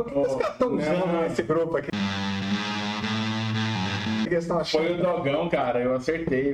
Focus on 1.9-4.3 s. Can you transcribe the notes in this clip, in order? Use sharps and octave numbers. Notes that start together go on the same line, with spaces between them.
G#2
G2
G2
G#2
A2
A2
F#2
G2
G#2
A2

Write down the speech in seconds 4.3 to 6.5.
O que eles estão achando? foi o Dogão, cara, eu acertei.